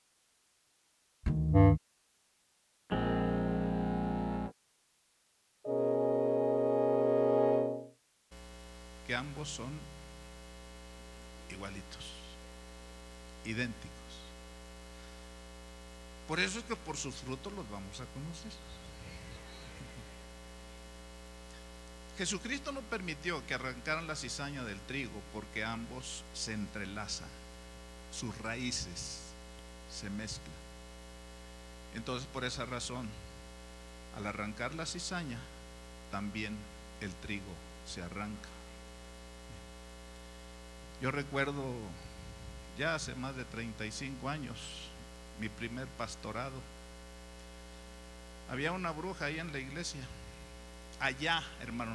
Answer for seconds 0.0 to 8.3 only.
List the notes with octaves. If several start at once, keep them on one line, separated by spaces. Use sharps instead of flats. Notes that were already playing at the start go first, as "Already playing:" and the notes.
D2 D#3
G2
A#1 F3 G#3 C4
B2 C#4 G#4 A#4 D#5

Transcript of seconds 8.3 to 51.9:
Que ambos son igualitos, idénticos. Por eso es que por sus frutos los vamos a conocer. Jesucristo no permitió que arrancaran la cizaña del trigo porque ambos se entrelazan, sus raíces se mezclan. Entonces por esa razón, al arrancar la cizaña, también el trigo se arranca. Yo recuerdo ya hace más de 35 años mi primer pastorado. Había una bruja ahí en la iglesia. Allá, hermano,